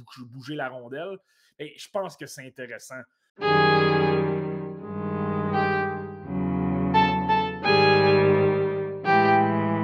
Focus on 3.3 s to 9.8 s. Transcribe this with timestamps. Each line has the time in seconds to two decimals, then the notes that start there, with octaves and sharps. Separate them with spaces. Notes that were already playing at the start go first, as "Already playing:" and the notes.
3.41 F#2 D#3 G3 G#4 G#5
4.83 G2 D#3 G#3
5.53 G4 G5
6.24 E2 C#3 F#3
6.94 A4 A5
7.29 A4 A5
7.64 G#2 D#3 G3 G#4 G#5
9.05 A2 E3 G#3 G4 G5